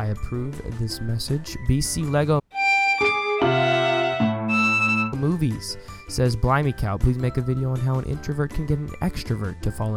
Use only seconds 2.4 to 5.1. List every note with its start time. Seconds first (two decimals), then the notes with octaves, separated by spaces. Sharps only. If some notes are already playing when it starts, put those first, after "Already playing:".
2.54 G5 D7
3.01 G#4 D6 D7
3.42 C3 F4 E5 F#5 F#7
4.20 A2
4.51 E6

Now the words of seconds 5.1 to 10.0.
Movies says, Blimey Cow, please make a video on how an introvert can get an extrovert to fall